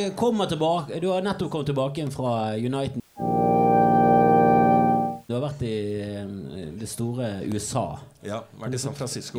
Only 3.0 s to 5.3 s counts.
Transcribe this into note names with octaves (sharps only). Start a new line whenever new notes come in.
A#1 D#2 A#3 D5 G5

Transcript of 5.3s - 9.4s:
Du har vært i eh, det store USA. Ja, Vært i San Francisco.